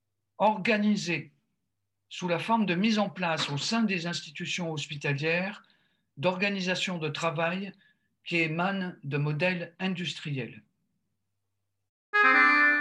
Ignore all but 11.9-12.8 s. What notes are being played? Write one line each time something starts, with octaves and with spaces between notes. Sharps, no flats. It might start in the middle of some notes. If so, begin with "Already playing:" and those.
G#4
C4
D4